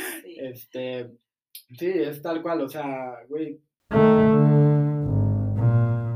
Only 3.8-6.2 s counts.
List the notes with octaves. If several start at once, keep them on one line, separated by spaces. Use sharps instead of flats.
D#3 A3
D3
G#1
A#2